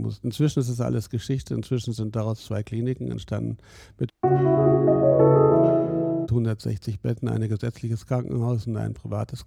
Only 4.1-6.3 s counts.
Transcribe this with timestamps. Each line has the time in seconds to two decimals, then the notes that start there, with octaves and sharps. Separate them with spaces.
4.23 C#3 F#4
4.45 E4
4.56 C#3 G#4
4.66 F#4
4.87 F#3 D#5
5.03 C#5
5.11 B4
5.19 C#3 A4
5.35 G#4
5.51 E3 E4
5.83 E3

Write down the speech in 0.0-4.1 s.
musst. Inzwischen ist es alles Geschichte. Inzwischen sind daraus zwei Kliniken entstanden mit